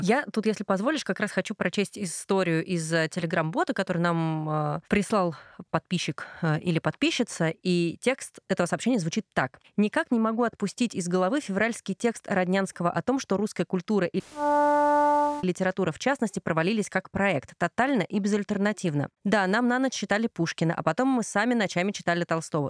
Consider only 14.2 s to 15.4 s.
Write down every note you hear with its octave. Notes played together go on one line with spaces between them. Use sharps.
D4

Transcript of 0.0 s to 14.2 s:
Я тут, если позволишь, как раз хочу прочесть историю из э, телеграм-бота, который нам э, прислал подписчик э, или подписчица, и текст этого сообщения звучит так. «Никак не могу отпустить из головы февральский текст Роднянского о том, что русская культура и